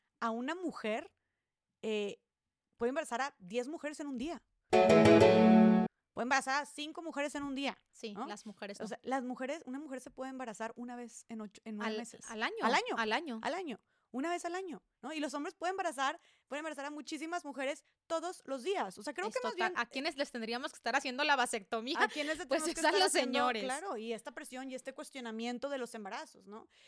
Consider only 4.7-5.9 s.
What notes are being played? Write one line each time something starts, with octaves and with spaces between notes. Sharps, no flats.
F#3 A3
E3 G#3
E3 G#3
F#3 A3